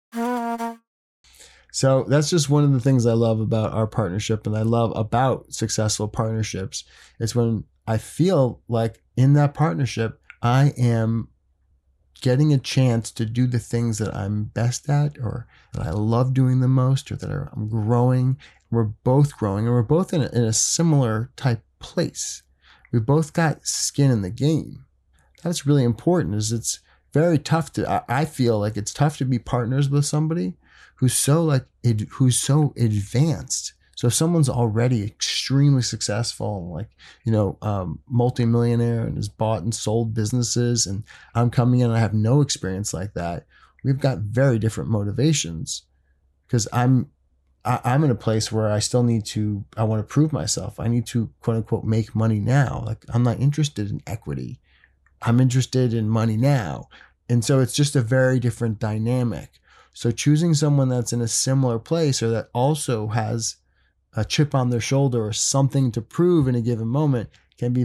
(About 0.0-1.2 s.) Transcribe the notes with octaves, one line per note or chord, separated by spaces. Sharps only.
A#3
B3
A#3
A#3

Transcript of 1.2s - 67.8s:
So that's just one of the things I love about our partnership and I love about successful partnerships. It's when I feel like in that partnership, I am getting a chance to do the things that I'm best at or that I love doing the most or that I'm growing. We're both growing and we're both in a, in a similar type place. We've both got skin in the game. That's really important is it's very tough to, I, I feel like it's tough to be partners with somebody who's so like, who's so advanced so if someone's already extremely successful, like, you know, um, multimillionaire and has bought and sold businesses, and I'm coming in and I have no experience like that, we've got very different motivations because I'm, I, I'm in a place where I still need to, I want to prove myself. I need to quote unquote make money now. Like I'm not interested in equity. I'm interested in money now. And so it's just a very different dynamic. So choosing someone that's in a similar place or that also has a chip on their shoulder or something to prove in a given moment can be